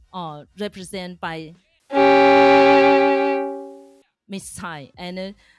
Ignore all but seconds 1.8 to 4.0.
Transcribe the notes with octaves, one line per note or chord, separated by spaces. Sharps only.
C#4 G4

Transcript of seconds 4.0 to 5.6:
Miss Tsai, and uh,